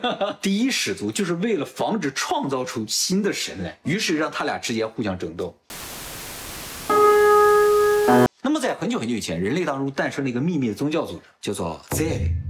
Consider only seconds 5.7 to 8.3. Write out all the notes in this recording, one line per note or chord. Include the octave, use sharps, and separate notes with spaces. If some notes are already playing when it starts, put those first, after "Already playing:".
G#4
B2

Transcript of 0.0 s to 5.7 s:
第一始祖就是为了防止创造出新的神来，于是让他俩之间互相争斗。